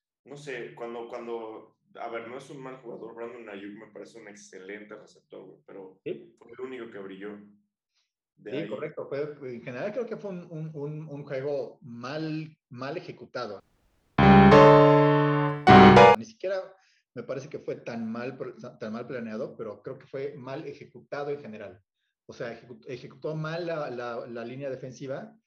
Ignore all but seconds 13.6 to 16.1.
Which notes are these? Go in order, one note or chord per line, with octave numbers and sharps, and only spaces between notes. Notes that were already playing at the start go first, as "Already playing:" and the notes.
C#2 G3
D3 A4 C#5 D#5 C6
C2 G#2 G3 F#4 F#5
A#4 B4 D5 F5 G#5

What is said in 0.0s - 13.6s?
no sé, cuando, cuando, a ver, no es un mal jugador, Brandon Ayuk me parece un excelente receptor, güey, pero fue el único que brilló. Sí, correcto. en general creo que fue un, un, un, juego mal, mal ejecutado.